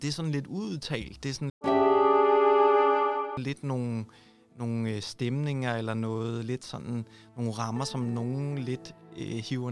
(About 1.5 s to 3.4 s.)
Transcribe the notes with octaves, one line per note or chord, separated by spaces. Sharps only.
C#4 D4 G4 G#4 E5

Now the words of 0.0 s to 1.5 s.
det er sådan lidt udtalt. Det er sådan